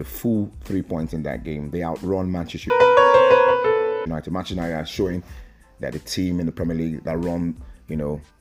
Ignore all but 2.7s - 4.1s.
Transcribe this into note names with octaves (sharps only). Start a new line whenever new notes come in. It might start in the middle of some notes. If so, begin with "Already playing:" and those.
Already playing: A#4 B4
B4
C#5
C5
B4
B4
A4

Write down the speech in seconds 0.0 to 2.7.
the full three points in that game. They outrun Manchester